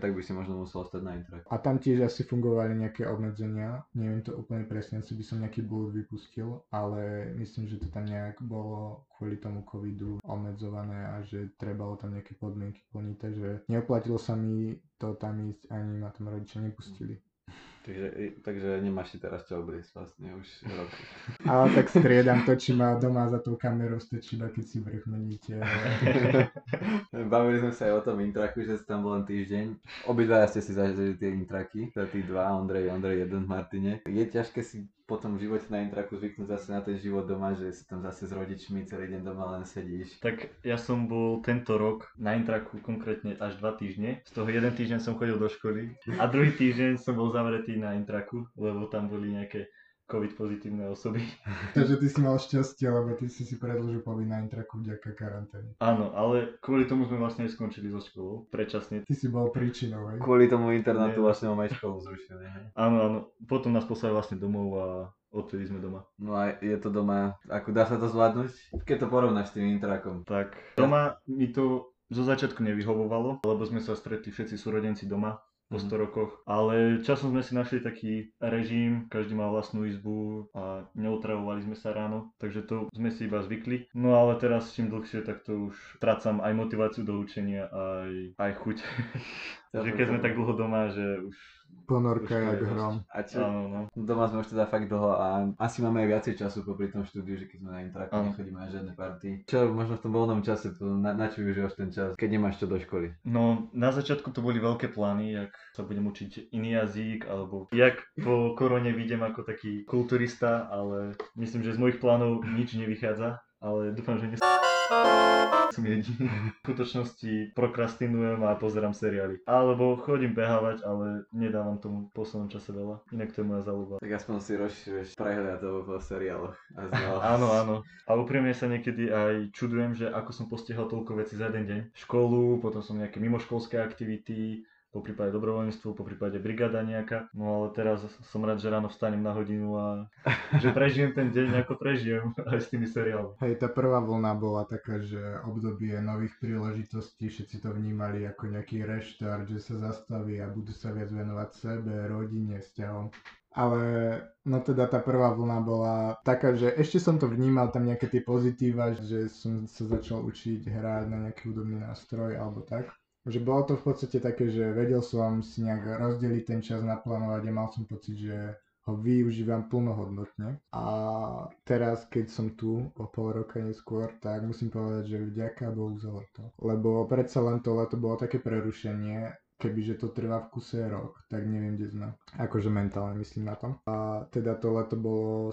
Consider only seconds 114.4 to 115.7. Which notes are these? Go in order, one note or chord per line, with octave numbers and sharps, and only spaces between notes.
F#4 C#5 D5 A5 F6
C5 F5 B5 F#6
A#3 D#5 F5
A3 C#4 F4 C5 C6
D#4 E4 C5 D5 E5